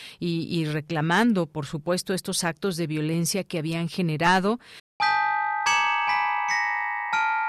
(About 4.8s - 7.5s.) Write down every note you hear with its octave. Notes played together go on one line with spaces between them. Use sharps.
G#5 A5 D#6 G6 B6
A#5 D6 G#6 C#7 E7 F#7
G#5 B5 B6
A#6 B6 C#7
A5 F6 D7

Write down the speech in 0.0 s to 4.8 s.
y, reclamando, por supuesto, estos actos de violencia que habían generado